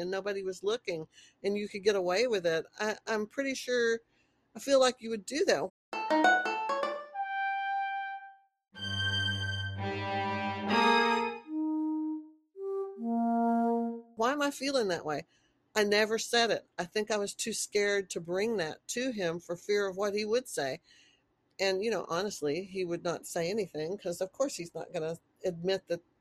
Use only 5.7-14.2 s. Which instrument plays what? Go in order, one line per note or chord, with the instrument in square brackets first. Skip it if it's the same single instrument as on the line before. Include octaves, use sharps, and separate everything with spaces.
[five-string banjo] A4
D#4
F#5
A4
C#5
D5
[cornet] G5
[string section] G2 G6
G#2 G3
[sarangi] A#3 [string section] G#4 A4 D#6
[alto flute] D#4
G4
A#3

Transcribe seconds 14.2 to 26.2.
Why am I feeling that way? I never said it. I think I was too scared to bring that to him for fear of what he would say. And, you know, honestly, he would not say anything because, of course, he's not going to admit that